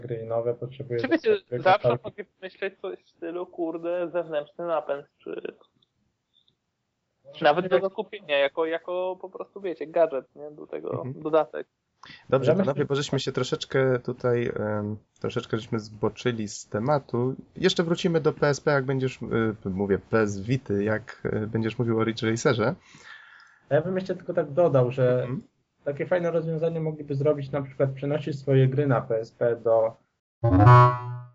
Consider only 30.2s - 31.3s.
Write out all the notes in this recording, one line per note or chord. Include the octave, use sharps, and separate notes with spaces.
A#2
F#2
G#2
B2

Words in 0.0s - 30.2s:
gry i nowe, potrzebujesz... Czy wiecie, zawsze konsolki. mogli myśleć coś w stylu, kurde, zewnętrzny napęd, czy nawet do zakupienia, jako, jako po prostu, wiecie, gadżet, nie, do tego, Mhm. dodatek. Dobrze, panowie, bo żeśmy się troszeczkę tutaj, em, troszeczkę żeśmy zboczyli z tematu. Jeszcze wrócimy do PSP, jak będziesz, y, mówię, PS Vity, jak y, będziesz mówił o Ridge Racerze. A ja bym jeszcze tylko tak dodał, że Mhm. takie fajne rozwiązanie mogliby zrobić, na przykład przenosić swoje gry na PSP do